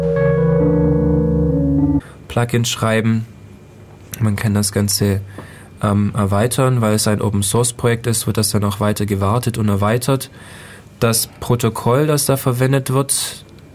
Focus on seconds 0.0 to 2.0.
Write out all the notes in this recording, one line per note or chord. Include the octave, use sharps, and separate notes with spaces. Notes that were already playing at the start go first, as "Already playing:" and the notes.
Already playing: D2 E3 A#4 C#5
C#3 C#5
E3 B4
D2 D4
D2
E3
D2
D3 C#4
F#2
D4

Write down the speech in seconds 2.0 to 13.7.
Plugins schreiben. Man kann das Ganze ähm, erweitern, weil es ein Open Source Projekt ist, wird das dann auch weiter gewartet und erweitert. Das Protokoll, das da verwendet wird,